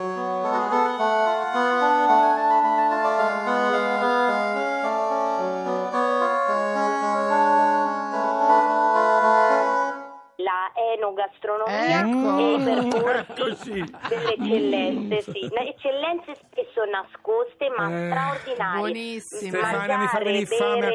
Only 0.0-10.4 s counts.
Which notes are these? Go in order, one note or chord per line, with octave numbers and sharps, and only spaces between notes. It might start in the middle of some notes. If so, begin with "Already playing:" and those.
Already playing: F#3 C#5
B3
G#3 A4
F#4
G#4
B3 A4
F#5
A3
F4
B3
D4
A3 F#5
G#5
D4 A5
B5
A3 B5
A5
F4 A5
D5
G#3 F5
B3 F#5
G#3 F5
B3
G#3
C#4
A3 D5
C#4
F#3
B3
B3 C#5
F4
G#3
C#4
G#3
D4
G#3
C#4
A3 B4
D4
B4
A3
F4
A3
C#4